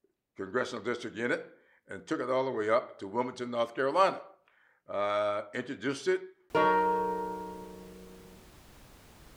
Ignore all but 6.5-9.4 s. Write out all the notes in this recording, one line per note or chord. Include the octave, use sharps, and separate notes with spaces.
F#3 D#4 A4 A#4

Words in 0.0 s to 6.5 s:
congressional district in it and took it all the way up to Wilmington, North Carolina. Introduced it.